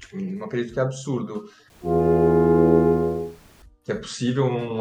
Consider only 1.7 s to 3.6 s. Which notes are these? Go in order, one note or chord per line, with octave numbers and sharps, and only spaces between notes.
E2 F4 G#4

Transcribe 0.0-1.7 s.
tipo, não acredito que é absurdo